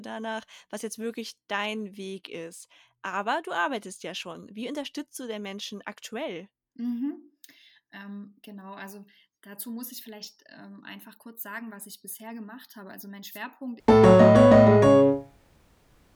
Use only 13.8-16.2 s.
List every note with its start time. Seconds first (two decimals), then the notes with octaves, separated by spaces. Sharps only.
13.88 A2 A4
14.03 F#3 C#5
14.19 A2 D#5
14.35 B3 C#5
14.51 A2 D#5
14.66 G#3 D#5
14.82 C#3 C#5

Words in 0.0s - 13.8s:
danach, was jetzt wirklich dein Weg ist. Aber du arbeitest ja schon. Wie unterstützt du den Menschen aktuell? Mhm. Ähm, genau, also dazu muss ich vielleicht ähm, einfach kurz sagen, was ich bisher gemacht habe. Also mein Schwerpunkt